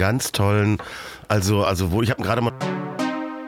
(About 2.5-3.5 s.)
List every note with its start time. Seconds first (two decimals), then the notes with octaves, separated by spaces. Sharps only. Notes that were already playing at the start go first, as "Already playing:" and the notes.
Already playing: C3
2.61 D3 F#3
2.99 C4 D#4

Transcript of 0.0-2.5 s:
ganz tollen, also, also wo ich habe gerade mal